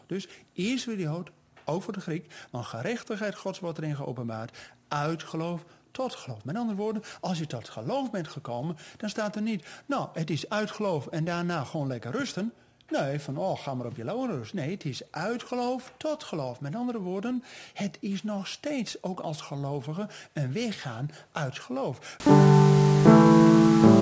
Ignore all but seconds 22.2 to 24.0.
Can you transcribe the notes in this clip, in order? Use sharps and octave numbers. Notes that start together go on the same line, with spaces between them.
D3 G3 D4
E3 A3 E4
A2 G3